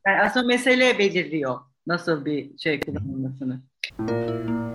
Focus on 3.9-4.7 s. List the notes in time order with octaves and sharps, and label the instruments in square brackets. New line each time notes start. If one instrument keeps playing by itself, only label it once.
[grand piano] A2
[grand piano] A#2 [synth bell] A#4
[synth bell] E4
A#3